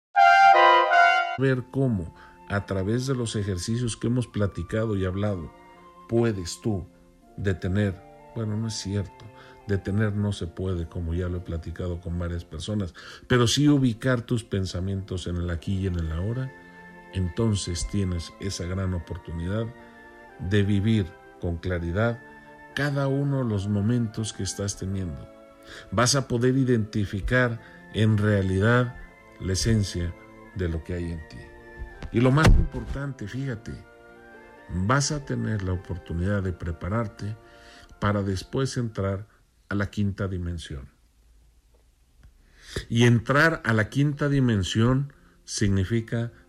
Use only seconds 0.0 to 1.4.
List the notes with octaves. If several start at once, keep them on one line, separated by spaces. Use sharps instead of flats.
F5 G5
F4 B4 C5 D#5 B5
F5 F#5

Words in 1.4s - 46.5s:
ver cómo a través de los ejercicios que hemos platicado y hablado, puedes tú detener, bueno, no es cierto, Detener no se puede, como ya lo he platicado con varias personas, pero sí ubicar tus pensamientos en el aquí y en el ahora, entonces tienes esa gran oportunidad de vivir con claridad cada uno de los momentos que estás teniendo. Vas a poder identificar en realidad la esencia de lo que hay en ti. Y lo más importante, fíjate, vas a tener la oportunidad de prepararte para después entrar a la quinta dimensión. Y entrar a la quinta dimensión significa